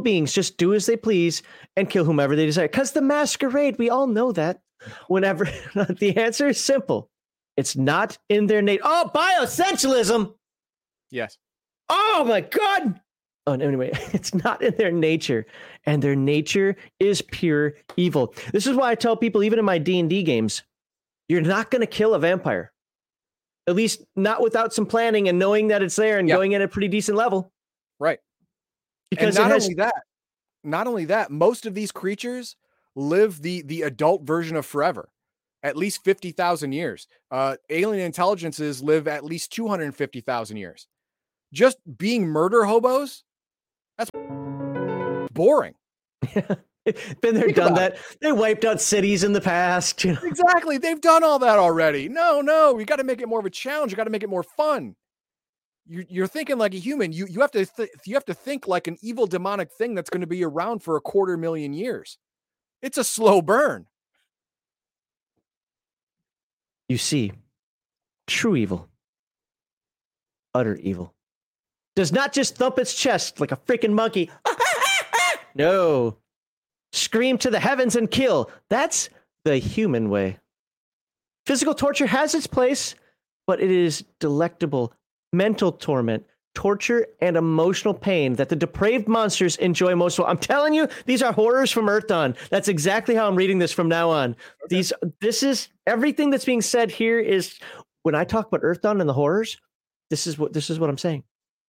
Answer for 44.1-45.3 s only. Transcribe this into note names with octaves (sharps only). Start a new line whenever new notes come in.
C#4 A4
C#3
C#3
C#4
F#3 B4
F#3 A4
B4
C#3